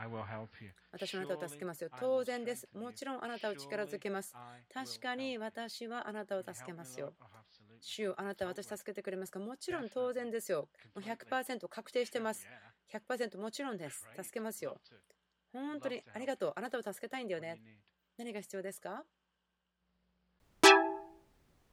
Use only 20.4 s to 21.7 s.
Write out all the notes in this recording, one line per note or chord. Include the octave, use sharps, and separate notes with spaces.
E4 G4 E5 G#5 A5